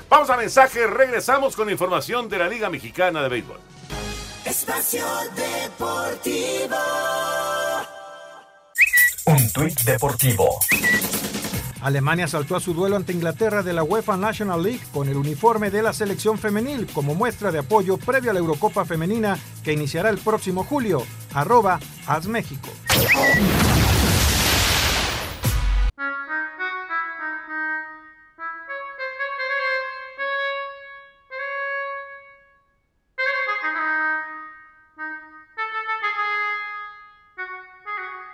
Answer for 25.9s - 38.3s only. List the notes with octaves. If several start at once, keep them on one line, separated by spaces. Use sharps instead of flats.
C#4
D#4
F#4
E4
D#4
D#4
E4
C#5
C5
C#5
C5
C#5
C5
C#5
C5
C#5
C5
C#5
C5
G#4
D#4
E4
D#4
D#4
A4
A4
A4
G#4
G#4
F#4
G#4
F#4